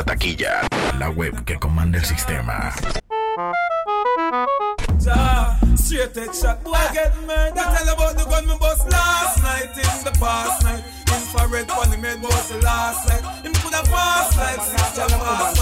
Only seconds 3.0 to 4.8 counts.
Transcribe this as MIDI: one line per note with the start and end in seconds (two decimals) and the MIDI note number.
3.11 3.33 69
3.37 3.49 53
3.53 3.66 77
3.70 3.81 76
3.87 4.00 68
4.05 4.15 71
4.17 4.29 64
4.32 4.44 59
4.46 4.55 73
4.60 4.71 68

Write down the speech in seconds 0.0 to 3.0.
taquilla, la web que comanda el sistema.